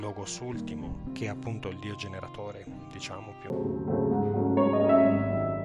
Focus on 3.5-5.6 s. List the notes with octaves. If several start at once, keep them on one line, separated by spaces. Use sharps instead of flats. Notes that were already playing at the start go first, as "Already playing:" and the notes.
Already playing: D#2 C#3 F#3 A3 C4
D#2
C#3 F#3 A3 C4
G#2
F#3 A3 C#4
G#2 C#5
D#5
F#3 A3 C#4
E5
G#1
F#2 D#3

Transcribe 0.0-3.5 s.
logos ultimo, che è appunto il dio generatore, diciamo più